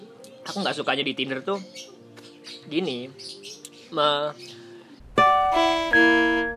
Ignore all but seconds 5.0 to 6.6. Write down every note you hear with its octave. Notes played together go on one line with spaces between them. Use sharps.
D5 F#5
E4
A#3 E4 G#6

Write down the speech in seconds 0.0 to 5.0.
Aku nggak sukanya di Tinder tuh gini, me,